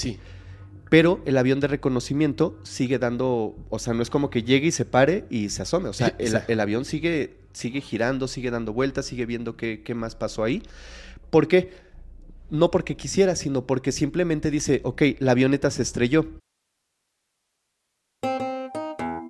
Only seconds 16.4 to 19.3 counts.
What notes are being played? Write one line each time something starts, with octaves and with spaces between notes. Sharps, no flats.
C4
C4
D#4
E2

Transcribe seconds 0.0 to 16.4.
Sí. Pero el avión de reconocimiento sigue dando, o sea, no es como que llegue y se pare y se asome, o sea, el, el avión sigue, sigue girando, sigue dando vueltas, sigue viendo qué, qué más pasó ahí. ¿Por qué? No porque quisiera, sino porque simplemente dice, ok, la avioneta se estrelló.